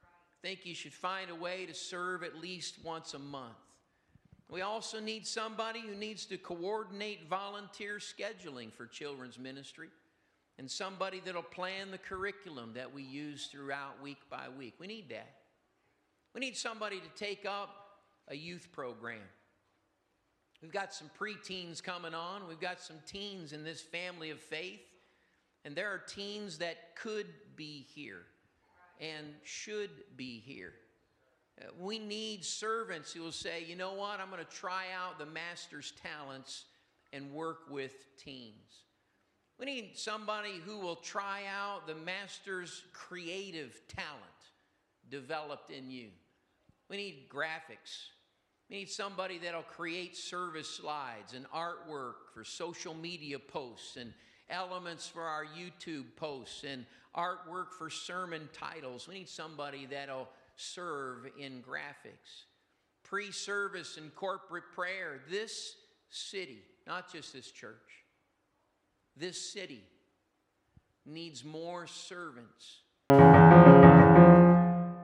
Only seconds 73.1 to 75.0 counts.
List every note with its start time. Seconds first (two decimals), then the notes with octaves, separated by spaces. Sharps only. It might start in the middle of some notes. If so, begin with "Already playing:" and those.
Already playing: C#3
73.18 E2
73.34 E2
73.51 F3
73.66 C#3
73.82 E2
73.99 E2
74.15 F3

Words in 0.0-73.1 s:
Think you should find a way to serve at least once a month. We also need somebody who needs to coordinate volunteer scheduling for children's ministry and somebody that'll plan the curriculum that we use throughout week by week. We need that. We need somebody to take up a youth program. We've got some preteens coming on. We've got some teens in this family of faith. And there are teens that could be here and should be here. Uh, we need servants who will say, you know what, I'm going to try out the master's talents and work with teens. We need somebody who will try out the master's creative talent developed in you. We need graphics. We need somebody that'll create service slides and artwork for social media posts and elements for our YouTube posts and artwork for sermon titles. We need somebody that'll serve in graphics. Pre service and corporate prayer. This city, not just this church, this city needs more servants